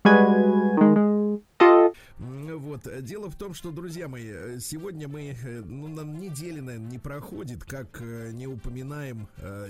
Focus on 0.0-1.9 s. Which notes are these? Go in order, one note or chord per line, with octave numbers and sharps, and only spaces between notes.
G3 G#3 F#4 B4 G#5 G#6
D#3 G#3
G#3
F4 G4 A4 D#5